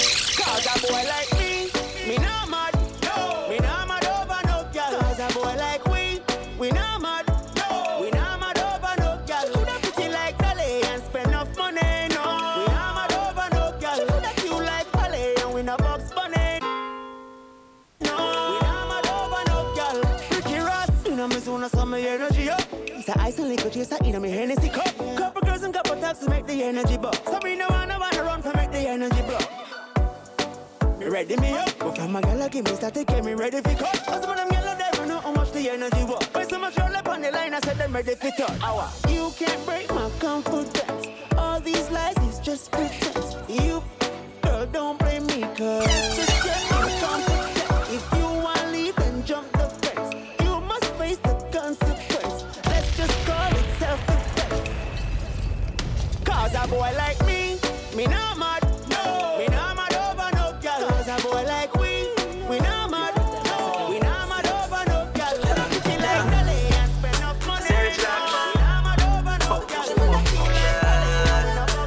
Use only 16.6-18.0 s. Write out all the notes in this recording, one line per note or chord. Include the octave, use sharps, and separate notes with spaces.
C4 G#4 A#4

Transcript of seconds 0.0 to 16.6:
Boy like me, me not mad. No, me not mad over no girl. Cause a boy like we, we not mad. No, we not mad over no girl. Coulda pretty like Dolly and spend enough money. No, we not mad over no girl. Coulda cute like Polly and we no box bunny.